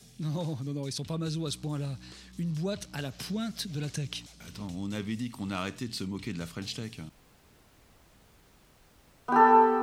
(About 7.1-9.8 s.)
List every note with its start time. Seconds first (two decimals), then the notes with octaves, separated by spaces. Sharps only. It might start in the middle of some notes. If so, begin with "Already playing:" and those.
9.28 B3
9.32 G4
9.36 A4